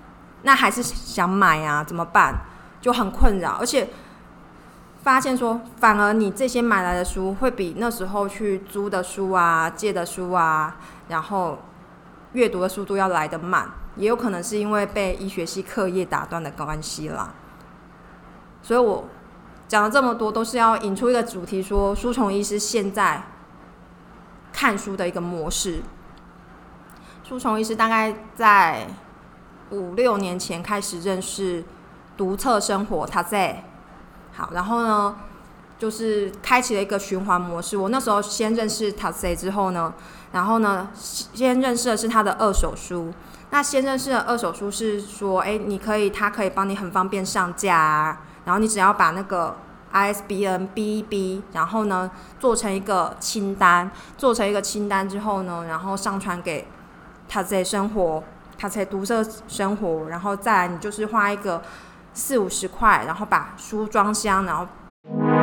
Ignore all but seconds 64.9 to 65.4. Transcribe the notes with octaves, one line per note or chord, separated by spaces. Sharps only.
D#3 G#3 B3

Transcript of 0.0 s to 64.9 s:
那还是想买啊？怎么办？就很困扰，而且发现说，反而你这些买来的书，会比那时候去租的书啊、借的书啊，然后阅读的速度要来得慢，也有可能是因为被医学系课业打断的关系啦。所以我讲了这么多，都是要引出一个主题，说书虫医师现在看书的一个模式。书虫医师大概在。五六年前开始认识独特生活，他在好，然后呢，就是开启了一个循环模式。我那时候先认识他在之后呢，然后呢，先认识的是他的二手书。那先认识的二手书是说，哎，你可以，他可以帮你很方便上架啊，然后你只要把那个 ISBN 逼一逼，然后呢，做成一个清单，做成一个清单之后呢，然后上传给 他在生活。他才独色生活，然后再来你就是花一个四五十块，然后把书装箱，然后